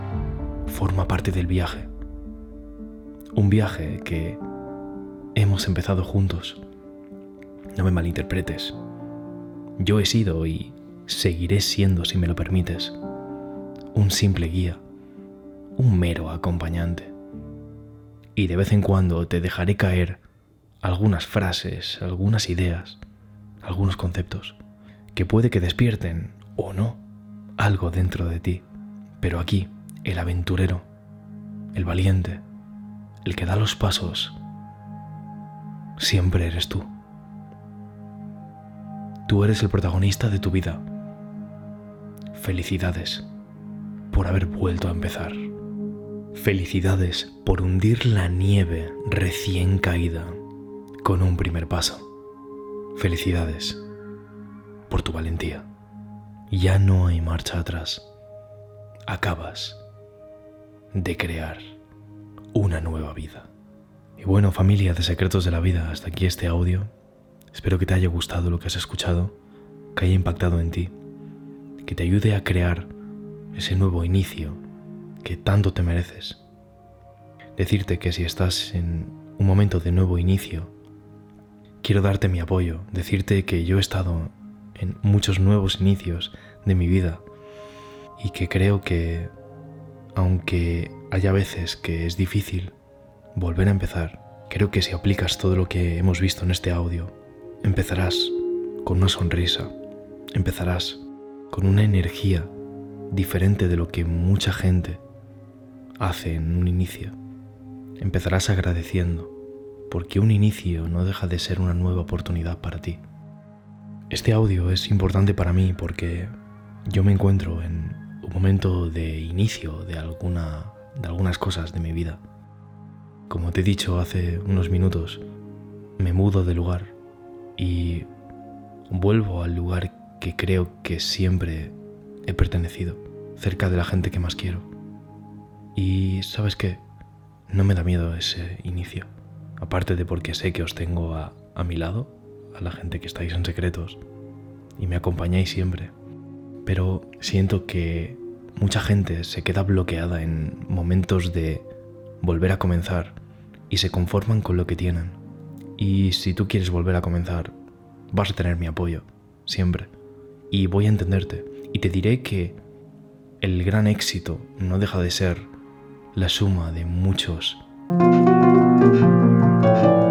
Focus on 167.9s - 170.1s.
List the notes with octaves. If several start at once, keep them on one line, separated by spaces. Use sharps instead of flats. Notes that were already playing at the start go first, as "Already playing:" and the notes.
Already playing: F3
B2 F4
B2
F#4
B2 F4
F#4
B2
A#2 G4
F3
A#2
F3
A2 C#5
E3 D5